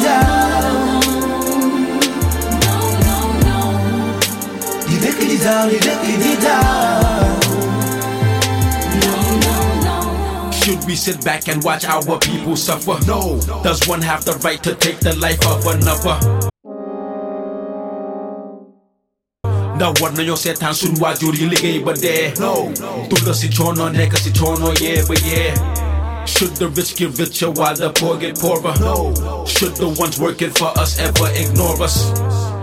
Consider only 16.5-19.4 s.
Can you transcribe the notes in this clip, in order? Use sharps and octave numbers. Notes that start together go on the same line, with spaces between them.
G3 G#3 C4 C#4 G4 D#5